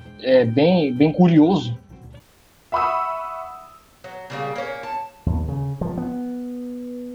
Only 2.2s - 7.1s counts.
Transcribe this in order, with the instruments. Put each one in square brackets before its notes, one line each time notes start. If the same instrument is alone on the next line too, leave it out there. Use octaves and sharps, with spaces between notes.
[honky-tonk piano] E5 F#5 B5 C#6 D#6 E6
[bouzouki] F#3
C#3 G3 A#3
A#3 C#4
A5
[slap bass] D#2
C#3
F3
B3